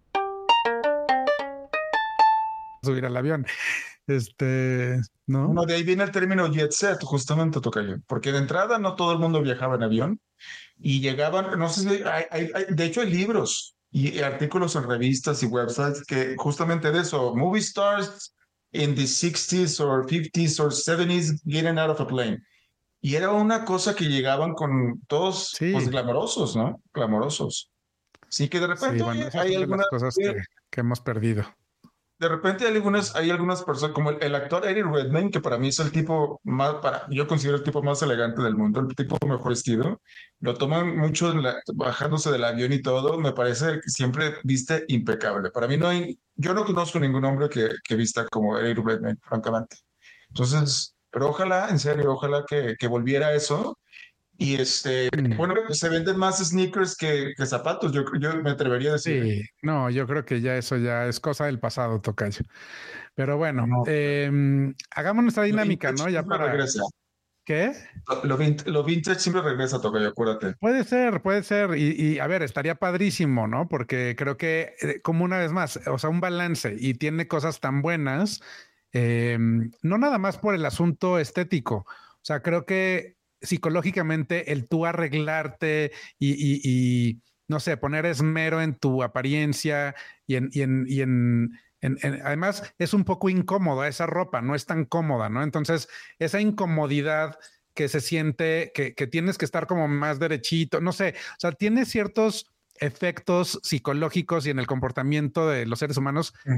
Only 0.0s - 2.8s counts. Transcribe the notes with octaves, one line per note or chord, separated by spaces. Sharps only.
G4
A#5
A#3
D4
C4
D5
C#4
D#5
A5
A5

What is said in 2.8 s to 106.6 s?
subir al avión. Este, ¿no? Bueno, de ahí viene el término jet set, justamente toca yo, porque de entrada no todo el mundo viajaba en avión y llegaban, no sé si hay, de hecho hay libros y artículos en revistas y websites que justamente de eso, movie stars in the 60s or 50s or 70s getting out of a plane. Y era una cosa que llegaban con todos pues, glamorosos, ¿no? Glamorosos. Sí que de repente hay algunas cosas que, que, hemos perdido. De repente hay algunas, hay algunas personas, como el, actor Eddie Redmayne, que para mí es el tipo más, para, yo considero el tipo más elegante del mundo, el tipo mejor vestido. Lo toman mucho bajándose del avión y todo. Me parece que siempre viste impecable. Para mí no hay, yo no conozco ningún hombre que, que vista como Eric Redmayne, francamente. Entonces, pero ojalá, en serio, ojalá que, que volviera eso. Y este, bueno, se venden más sneakers que, que zapatos, yo, yo me atrevería a decir. Sí, no, yo creo que ya eso ya es cosa del pasado, Tocayo. Pero bueno, em, hagamos nuestra dinámica, ¿no? Ya para. Regresa. ¿Qué? Lo, lo, vintage siempre regresa, Tocayo, acuérdate. Puede ser, puede ser. Y, y, a ver, estaría padrísimo, ¿no? Porque creo que, eh, como una vez más, o sea, un balance y tiene cosas tan buenas em, no nada más por el asunto estético. O sea, creo que psicológicamente el tú arreglarte y, no sé, poner esmero en tu apariencia y en, además es un poco incómoda esa ropa, no es tan cómoda, ¿no? Entonces, esa incomodidad que se siente, que, que, tienes que estar como más derechito, no sé, o sea, tiene ciertos efectos psicológicos y en el comportamiento de los seres humanos